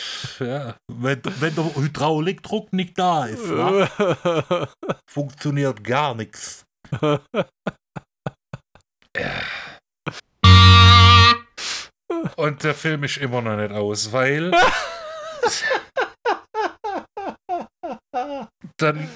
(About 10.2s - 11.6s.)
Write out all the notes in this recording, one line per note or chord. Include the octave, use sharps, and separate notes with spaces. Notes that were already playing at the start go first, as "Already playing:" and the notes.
F#2 A#3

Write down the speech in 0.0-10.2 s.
Ja, wenn, wenn der Hydraulikdruck nicht da ist, funktioniert gar nichts. Ja.